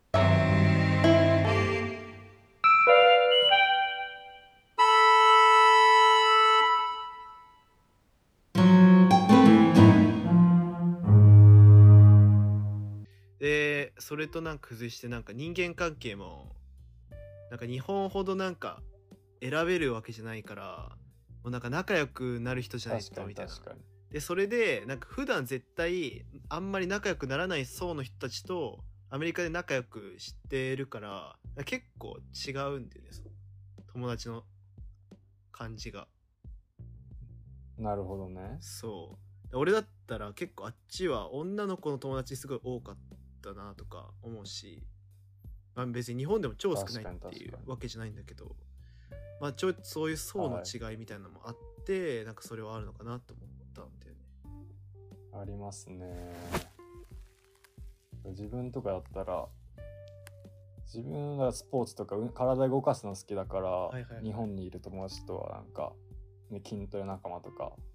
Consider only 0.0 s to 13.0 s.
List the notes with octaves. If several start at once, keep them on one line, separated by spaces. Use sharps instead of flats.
G2 D#3 F#3 C4 E5
G2
E4
A#3 G4 A4
E6 D7
B4 D5 F5
F#7
G5
A4 B5 E6
F3 F#3
G5
A3 C4 B4
E3
F#2 A2 B3 D#4 E4
F3
G#2